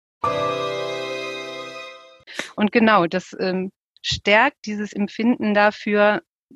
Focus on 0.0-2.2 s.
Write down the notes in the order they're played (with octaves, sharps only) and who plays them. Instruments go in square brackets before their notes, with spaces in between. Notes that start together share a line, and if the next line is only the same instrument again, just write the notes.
[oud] C3 E3 D4 [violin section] C5 E5 D#6 [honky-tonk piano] D6